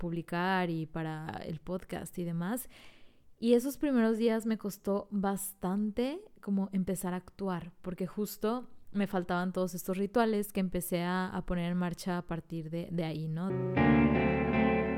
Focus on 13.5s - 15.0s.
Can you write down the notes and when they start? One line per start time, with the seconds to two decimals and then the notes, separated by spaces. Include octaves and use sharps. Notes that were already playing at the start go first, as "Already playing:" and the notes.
Already playing: C3 F#3
13.77 D2 A#3 D4
14.15 F#3 A3 C4
14.47 A#3
14.53 F#3 A3 C4